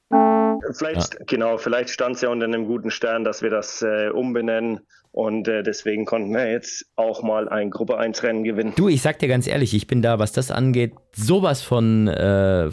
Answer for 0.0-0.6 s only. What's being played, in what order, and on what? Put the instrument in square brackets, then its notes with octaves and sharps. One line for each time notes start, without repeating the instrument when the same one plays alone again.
[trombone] A3 [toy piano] C#4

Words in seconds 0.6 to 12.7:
Vielleicht, vielleicht ja. genau, vielleicht stand es ja unter einem guten Stern, dass wir das äh, umbenennen und äh, deswegen konnten wir jetzt auch mal ein Gruppe 1 Rennen gewinnen. Du, ich sag dir ganz ehrlich, ich bin da, was das angeht, sowas von äh,